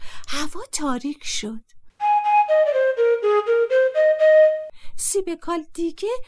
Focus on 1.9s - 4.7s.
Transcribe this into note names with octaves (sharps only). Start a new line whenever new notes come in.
G#5
G#5
D#5
D5
C5
A#4
G#4
A#4
C5
D#5
D#5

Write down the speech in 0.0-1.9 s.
هوا تاریک شد.